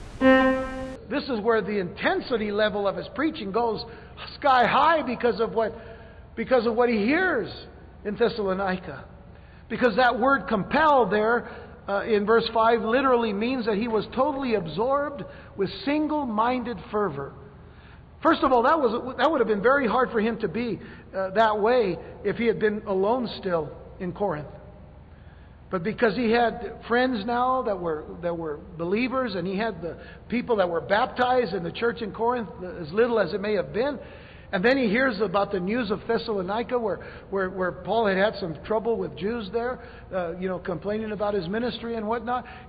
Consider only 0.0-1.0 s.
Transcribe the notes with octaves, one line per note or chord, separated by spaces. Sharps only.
C4